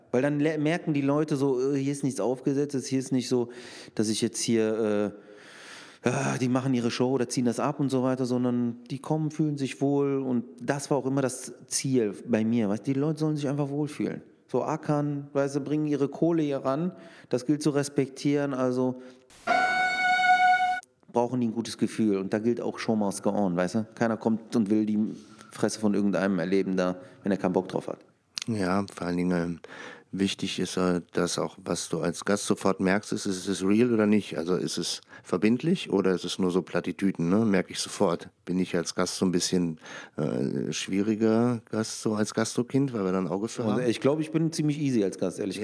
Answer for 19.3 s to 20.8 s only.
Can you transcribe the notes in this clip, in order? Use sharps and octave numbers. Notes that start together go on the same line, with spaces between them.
F#5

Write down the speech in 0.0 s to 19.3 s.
Weil dann merken die Leute so, äh, hier ist nichts aufgesetzt, hier ist nicht so, dass ich jetzt hier, äh, ja, die machen ihre Show oder ziehen das ab und so weiter, sondern die kommen, fühlen sich wohl und das war auch immer das Ziel bei mir. Weißt, die Leute sollen sich einfach wohlfühlen. So ackern, weißt du, bringen ihre Kohle hier ran, das gilt zu respektieren, also